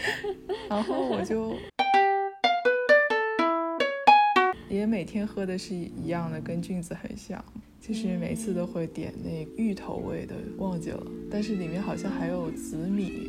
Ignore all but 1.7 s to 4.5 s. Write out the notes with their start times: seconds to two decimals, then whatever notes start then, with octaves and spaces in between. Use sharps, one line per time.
1.79 G5
1.94 G4
2.44 F5
2.65 B4
2.89 D5
3.10 A4
3.39 E4
3.80 C#5
4.07 G#5
4.36 F#4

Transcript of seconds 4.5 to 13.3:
也每天喝的是一样的，跟菌子很像，就是每次都会点那芋头味的，忘记了，但是里面好像还有紫米，